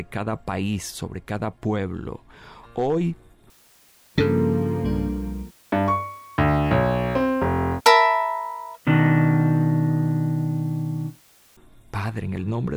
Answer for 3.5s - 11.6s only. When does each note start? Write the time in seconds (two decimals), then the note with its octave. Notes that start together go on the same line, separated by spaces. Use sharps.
4.18 G2 C#3 F3 A#3 A4
4.84 B1 G3 D4
5.72 G2
5.88 C#6
6.38 D2
6.71 B1
7.15 C4
7.42 F1
7.86 A#4 E5 A5 B5
8.87 B2 D#3 D4